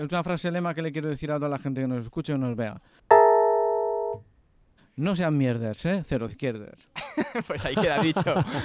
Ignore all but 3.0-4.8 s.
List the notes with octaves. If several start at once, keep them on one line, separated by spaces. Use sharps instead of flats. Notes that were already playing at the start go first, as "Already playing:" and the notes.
G#4 A#4 E5 A5 A#5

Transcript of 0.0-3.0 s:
Es una frase lema que le quiero decir a toda la gente que nos escuche o nos vea.